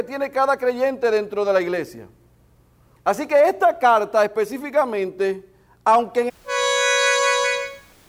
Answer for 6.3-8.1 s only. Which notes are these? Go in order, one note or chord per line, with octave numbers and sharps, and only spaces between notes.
B4 C#5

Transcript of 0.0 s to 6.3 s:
tiene cada creyente dentro de la iglesia. Así que esta carta específicamente, aunque en